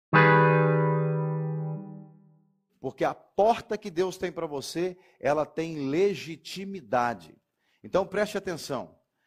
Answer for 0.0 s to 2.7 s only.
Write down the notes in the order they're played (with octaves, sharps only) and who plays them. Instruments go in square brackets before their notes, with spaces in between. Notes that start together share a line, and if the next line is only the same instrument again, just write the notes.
[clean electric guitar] D#3 G3 G#4 B4